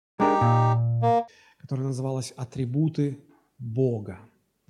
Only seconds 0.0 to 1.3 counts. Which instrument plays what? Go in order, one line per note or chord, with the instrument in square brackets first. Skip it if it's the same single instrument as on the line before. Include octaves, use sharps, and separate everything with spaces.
[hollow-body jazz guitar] G#3 D4 A#4 [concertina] D#4 G4
[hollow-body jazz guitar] A#2
[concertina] A#3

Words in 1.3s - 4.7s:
которая называлась «Атрибуты Бога».